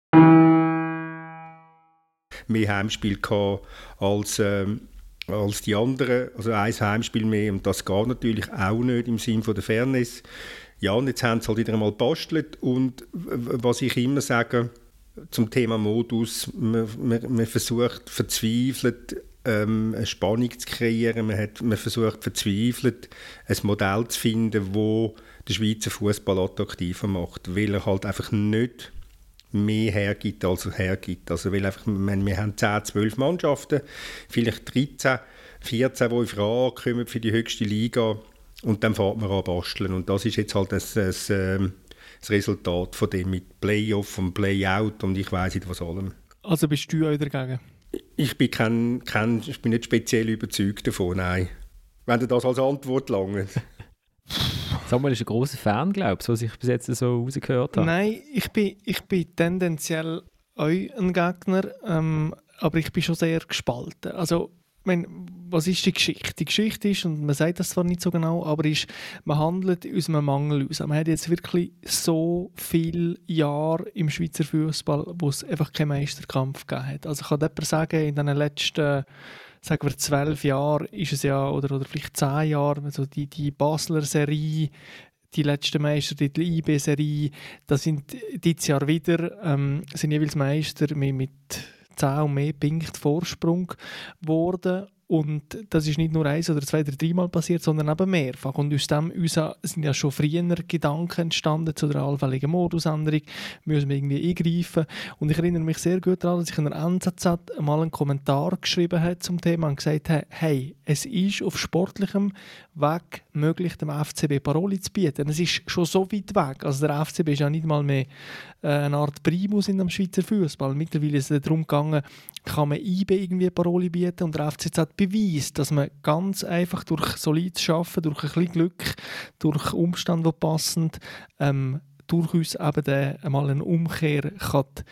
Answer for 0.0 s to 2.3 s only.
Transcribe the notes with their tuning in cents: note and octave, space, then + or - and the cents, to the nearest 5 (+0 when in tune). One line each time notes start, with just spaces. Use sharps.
E3 -30